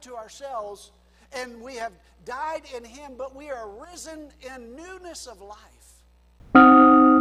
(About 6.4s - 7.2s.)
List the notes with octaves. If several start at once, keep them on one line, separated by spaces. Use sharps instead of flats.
C4 D#4 C5 F#5 D#6 F6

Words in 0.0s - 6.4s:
to ourselves and we have died in Him, but we are risen in newness of life.